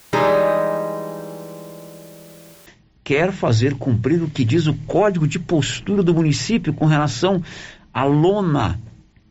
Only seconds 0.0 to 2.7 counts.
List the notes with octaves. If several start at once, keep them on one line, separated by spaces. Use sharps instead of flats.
E3 F3 G3 G#3 D#4